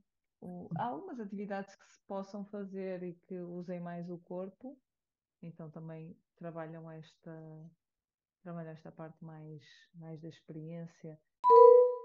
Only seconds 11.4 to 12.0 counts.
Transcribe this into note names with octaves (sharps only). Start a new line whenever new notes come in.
B5
A#4
B4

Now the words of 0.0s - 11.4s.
o, há algumas atividades que se possam fazer e que usem mais o corpo, então também trabalham esta, trabalham esta parte mais, mais da experiência.